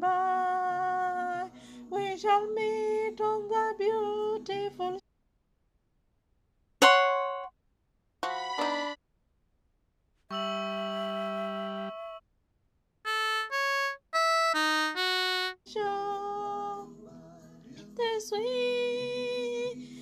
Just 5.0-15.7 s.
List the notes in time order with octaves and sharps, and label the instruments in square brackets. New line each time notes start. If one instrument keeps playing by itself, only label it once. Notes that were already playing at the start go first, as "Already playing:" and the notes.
[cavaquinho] C#5 F#5 C6
[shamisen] F3 [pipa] F#4 [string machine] B5
[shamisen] B3 D#4 [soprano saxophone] D4
[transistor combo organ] G3 [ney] E5 [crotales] C#6 E6 F#7
[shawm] A4
C#5
E5
D#4
F#4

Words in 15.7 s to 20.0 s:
shore. The sweet